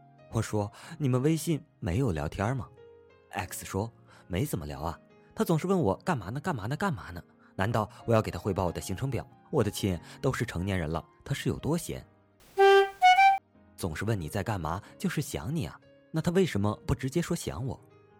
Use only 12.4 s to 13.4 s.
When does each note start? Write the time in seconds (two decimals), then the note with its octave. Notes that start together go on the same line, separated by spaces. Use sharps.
12.58 G4
13.02 F#5
13.17 G5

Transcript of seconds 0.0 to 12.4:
我说你们微信没有聊天吗？X 说 没怎么聊啊。他总是问我干嘛呢？干嘛呢？干嘛呢？难道我要给他汇报我的行程表？我的亲，都是成年人了，他是有多闲？